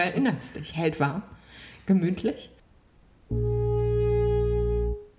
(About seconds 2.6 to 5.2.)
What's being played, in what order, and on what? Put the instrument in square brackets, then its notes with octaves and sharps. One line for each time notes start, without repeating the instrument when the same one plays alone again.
[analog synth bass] A#1 [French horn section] G#4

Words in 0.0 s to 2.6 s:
erinnerst dich, hält warm, gemütlich,